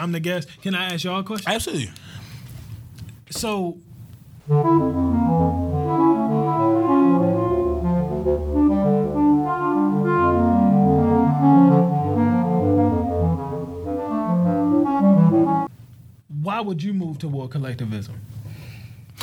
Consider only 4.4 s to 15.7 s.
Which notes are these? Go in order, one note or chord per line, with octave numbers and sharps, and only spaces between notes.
D3
E4
F2
F2
A#3
E3
F2
F2
D3
E4
C#4
A3
D3
E4
A2
F4
C#4
F3
A2
F4
D2
D2
F3
D3
D2
D2
D2
D4
G3
D3
D2
D4
D3
F4
D4
G3
D3
F4
F2
A#3
G3
D3
F2
A#3
D3
D3
C#4
F3
D3
D3
G2
A#3
F3
D3
G2
A#3
F2
F2
E3
C#3
F2
F2
G2
D4
A3
F3
G2
D4
A2
C#4
G3
E3
A2
C#4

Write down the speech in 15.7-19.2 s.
why would you move toward collectivism?